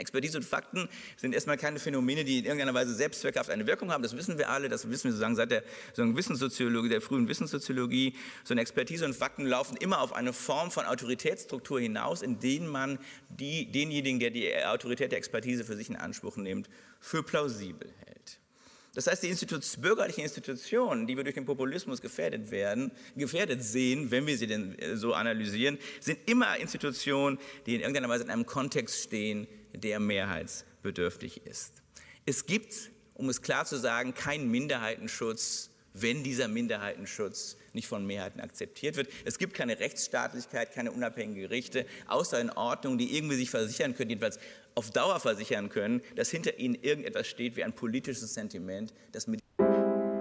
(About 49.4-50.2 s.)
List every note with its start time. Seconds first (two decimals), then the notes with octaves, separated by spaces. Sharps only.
49.59 G3 G#3 C4 E4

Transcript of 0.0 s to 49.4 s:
Expertise und Fakten sind erstmal keine Phänomene, die in irgendeiner Weise selbstzweckhaft eine Wirkung haben. Das wissen wir alle, das wissen wir sozusagen seit der sozusagen Wissenssoziologie, der frühen Wissenssoziologie. So eine Expertise und Fakten laufen immer auf eine Form von Autoritätsstruktur hinaus, in denen man die, denjenigen, der die Autorität der Expertise für sich in Anspruch nimmt, für plausibel hält. Das heißt, die Institut bürgerlichen Institutionen, die wir durch den Populismus gefährdet werden, gefährdet sehen, wenn wir sie denn äh, so analysieren, sind immer Institutionen, die in irgendeiner Weise in einem Kontext stehen, der mehrheitsbedürftig ist. Es gibt, um es klar zu sagen, keinen Minderheitenschutz wenn dieser Minderheitenschutz nicht von Mehrheiten akzeptiert wird. Es gibt keine Rechtsstaatlichkeit, keine unabhängigen Gerichte, außer in Ordnung, die irgendwie sich versichern können, jedenfalls auf Dauer versichern können, dass hinter ihnen irgendetwas steht wie ein politisches Sentiment, das mit